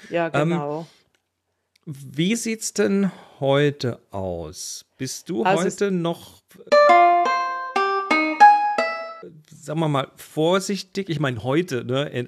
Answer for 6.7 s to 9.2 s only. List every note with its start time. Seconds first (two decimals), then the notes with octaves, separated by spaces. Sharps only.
6.72 D5
6.89 F4
7.25 C5
7.76 G4
8.11 D#4
8.40 G#5
8.78 E5